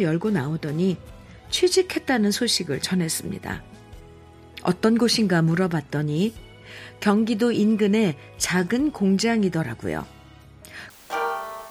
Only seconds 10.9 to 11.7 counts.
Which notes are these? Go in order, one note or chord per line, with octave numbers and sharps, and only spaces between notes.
G3 A3 G4 A#4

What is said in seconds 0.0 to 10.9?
열고 나오더니 취직했다는 소식을 전했습니다. 어떤 곳인가 물어봤더니 경기도 인근의 작은 공장이더라고요.